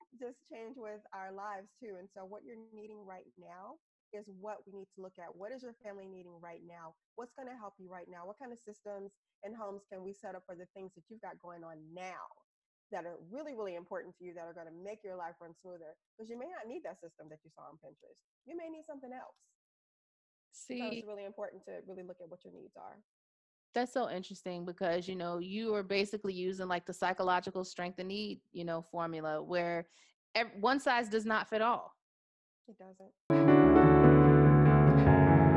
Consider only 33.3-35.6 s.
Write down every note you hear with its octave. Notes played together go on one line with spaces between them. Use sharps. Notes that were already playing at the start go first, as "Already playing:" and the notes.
Already playing: D3 C#4 E4
D3
D4 F#4
D2
F#4 A4
D2
D3 B3
D3
D2
D2
C#3
F#2
E3